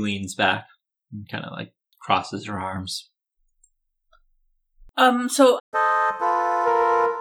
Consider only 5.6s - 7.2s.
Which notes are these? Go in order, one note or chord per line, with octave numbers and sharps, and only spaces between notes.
A4 C5 D#5
F4 A4 B4
A#4